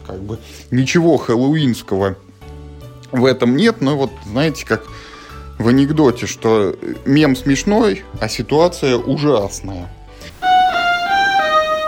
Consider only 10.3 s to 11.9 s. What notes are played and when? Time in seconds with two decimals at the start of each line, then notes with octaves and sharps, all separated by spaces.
10.43 F#5
10.72 F5
11.09 G5
11.42 D#5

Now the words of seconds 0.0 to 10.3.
Как бы ничего хэллоуинского в этом нет, но вот знаете, как в анекдоте, что мем смешной, а ситуация ужасная.